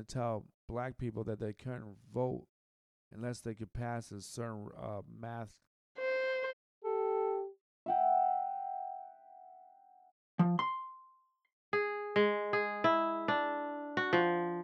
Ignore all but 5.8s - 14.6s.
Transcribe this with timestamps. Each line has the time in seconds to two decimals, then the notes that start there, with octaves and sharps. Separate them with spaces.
5.99 C5
6.85 G4 A4
7.86 E5 F#5 G5
10.39 F3
10.59 C6
11.73 G#4
12.16 G#3
12.53 G#4
12.84 E4
13.28 D4
13.97 F#4
14.13 F3